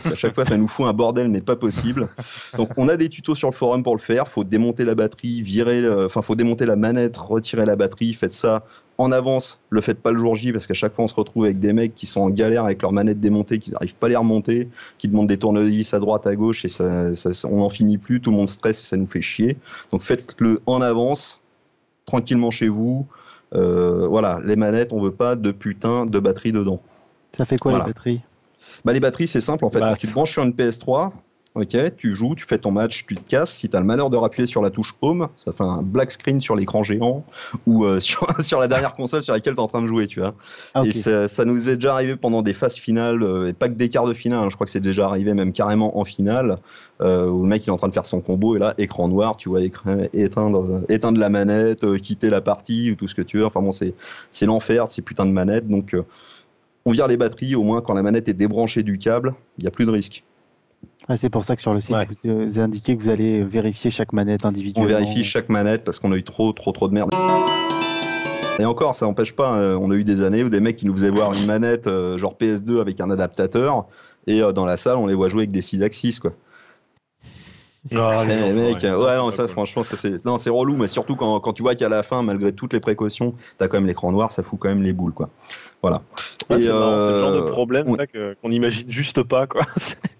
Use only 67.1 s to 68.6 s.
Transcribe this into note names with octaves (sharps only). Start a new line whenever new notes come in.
F#3
E4
B5
G5
A5
G5
C#5
D5